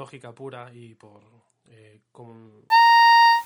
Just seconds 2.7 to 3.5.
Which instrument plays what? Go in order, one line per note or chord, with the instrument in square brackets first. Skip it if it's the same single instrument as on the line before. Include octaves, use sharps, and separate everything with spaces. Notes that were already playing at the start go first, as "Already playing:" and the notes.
[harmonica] A#5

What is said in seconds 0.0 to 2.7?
lógica pura y por eh, con